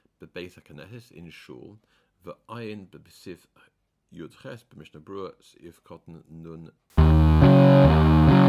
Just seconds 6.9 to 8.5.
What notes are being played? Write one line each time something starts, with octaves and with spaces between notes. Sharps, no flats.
D#2
C#3 F#3
D#2
C#3 F#3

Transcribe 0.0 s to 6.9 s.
bebeis haKnesses in shul ve'ayin bebesif yudches b'mishnah brua if cotton nun